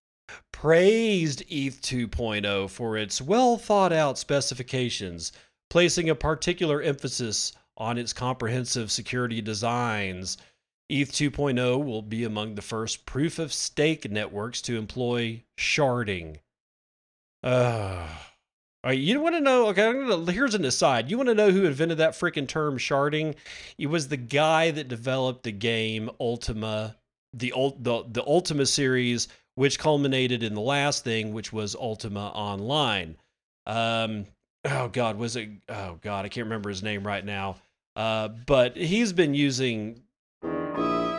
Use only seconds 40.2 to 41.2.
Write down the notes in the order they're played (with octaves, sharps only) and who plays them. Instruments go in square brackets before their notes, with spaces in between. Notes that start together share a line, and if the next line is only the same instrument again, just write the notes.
[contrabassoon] E2 [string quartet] D3 D#3
[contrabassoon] A#1 [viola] E4 E5 [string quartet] D#6